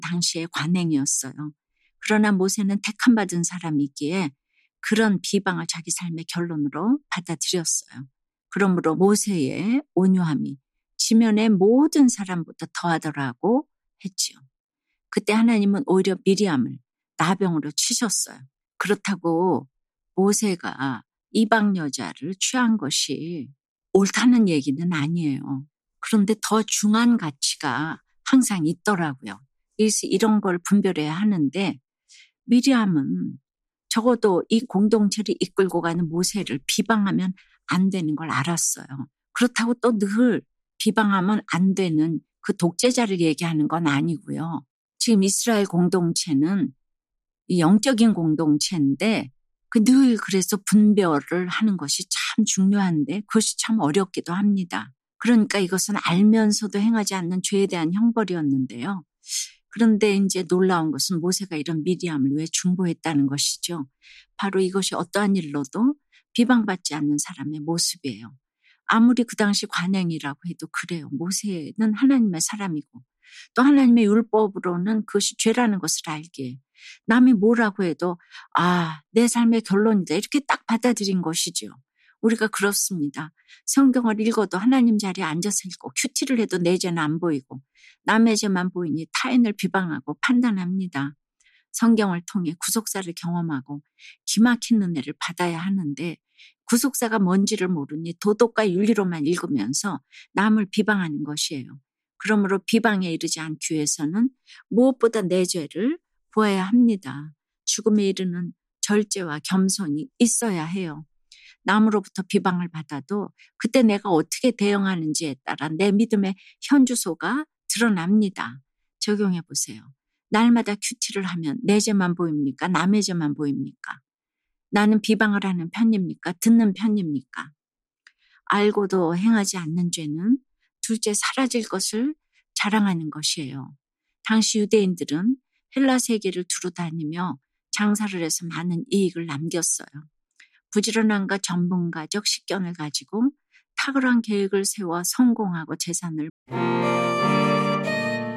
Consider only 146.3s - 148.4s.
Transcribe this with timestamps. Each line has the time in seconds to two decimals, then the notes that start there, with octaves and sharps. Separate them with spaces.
146.50 C3 F3 A#3
146.84 D5
147.17 D3 G3 A#3
147.85 A#2 A3 D#5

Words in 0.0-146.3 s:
당시의 관행이었어요. 그러나 모세는 택함 받은 사람이기에 그런 비방을 자기 삶의 결론으로 받아들였어요. 그러므로 모세의 온유함이 지면의 모든 사람보다 더하더라고 했지요. 그때 하나님은 오히려 미리암을 나병으로 치셨어요. 그렇다고 모세가 이방 여자를 취한 것이 옳다는 얘기는 아니에요. 그런데 더 중한 가치가 항상 있더라고요. 이런 걸 분별해야 하는데 미리암은 적어도 이 공동체를 이끌고 가는 모세를 비방하면 안 되는 걸 알았어요. 그렇다고 또늘 비방하면 안 되는 그 독재자를 얘기하는 건 아니고요. 지금 이스라엘 공동체는 영적인 공동체인데 그늘 그래서 분별을 하는 것이 참 중요한데 그것이 참 어렵기도 합니다. 그러니까 이것은 알면서도 행하지 않는 죄에 대한 형벌이었는데요. 그런데 이제 놀라운 것은 모세가 이런 미디암을 왜 중보했다는 것이죠. 바로 이것이 어떠한 일로도 비방받지 않는 사람의 모습이에요. 아무리 그 당시 관행이라고 해도 그래요. 모세는 하나님의 사람이고 또 하나님의 율법으로는 그것이 죄라는 것을 알기에 남이 뭐라고 해도 아, 내 삶의 결론이다. 이렇게 딱 받아들인 것이죠. 우리가 그렇습니다. 성경을 읽어도 하나님 자리에 앉아서 읽고 큐티를 해도 내 죄는 안 보이고 남의 죄만 보이니 타인을 비방하고 판단합니다. 성경을 통해 구속사를 경험하고 기막힌 은혜를 받아야 하는데 구속사가 뭔지를 모르니 도덕과 윤리로만 읽으면서 남을 비방하는 것이에요. 그러므로 비방에 이르지 않기 위해서는 무엇보다 내 죄를 보아야 합니다. 죽음에 이르는 절제와 겸손이 있어야 해요. 남으로부터 비방을 받아도 그때 내가 어떻게 대응하는지에 따라 내 믿음의 현주소가 드러납니다. 적용해 보세요. 날마다 큐티를 하면 내 죄만 보입니까? 남의 죄만 보입니까? 나는 비방을 하는 편입니까? 듣는 편입니까? 알고도 행하지 않는 죄는 둘째 사라질 것을 자랑하는 것이에요. 당시 유대인들은 헬라 세계를 두루 다니며 장사를 해서 많은 이익을 남겼어요. 부지런함과 전문가적 식견을 가지고 탁월한 계획을 세워 성공하고 재산을